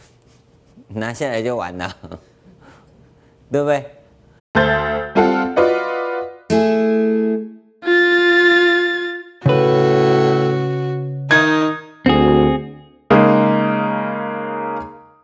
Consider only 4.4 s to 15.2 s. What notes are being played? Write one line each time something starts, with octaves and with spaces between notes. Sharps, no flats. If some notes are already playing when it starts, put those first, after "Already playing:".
D2 A3 A4 C5 G6 A6
G3 C4 F4 A4 F5 F#5
F4 F#4 B4 D5 D#5 F#5
A3 E4 G#4
F4 A6
A2 C#3 F#4 B4
D#3 D#4 G#6
D2 C4 F#4 G#4
C#3 G#3 A#3 D#4